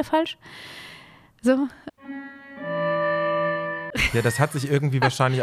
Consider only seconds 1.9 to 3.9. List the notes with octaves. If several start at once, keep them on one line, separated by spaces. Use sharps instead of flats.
C#4
E3 D5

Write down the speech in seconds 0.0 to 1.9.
falsch. So.